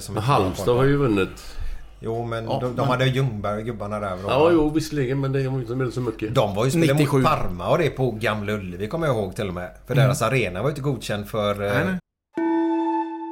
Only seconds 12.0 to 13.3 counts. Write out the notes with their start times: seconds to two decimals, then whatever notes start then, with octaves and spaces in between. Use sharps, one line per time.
12.38 E4 A5